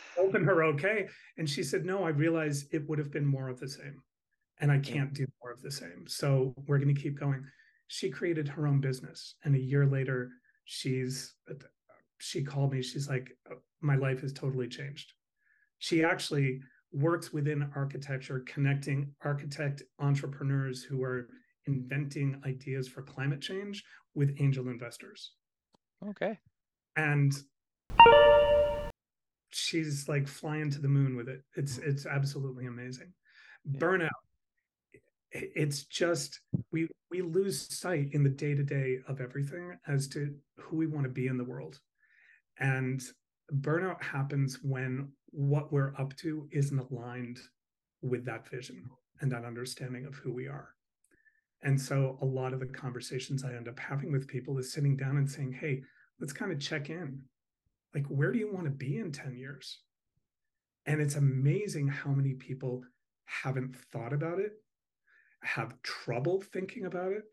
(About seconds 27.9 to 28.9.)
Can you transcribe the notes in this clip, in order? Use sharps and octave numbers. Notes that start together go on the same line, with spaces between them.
A#5
A#4
D5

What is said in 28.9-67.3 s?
she's like flying to the moon with it. It's it's absolutely amazing. Yeah. Burnout. It's just we we lose sight in the day to day of everything as to who we want to be in the world, and burnout happens when what we're up to isn't aligned with that vision and that understanding of who we are. And so a lot of the conversations I end up having with people is sitting down and saying, hey, let's kind of check in. Like, where do you want to be in 10 years? And it's amazing how many people haven't thought about it, have trouble thinking about it.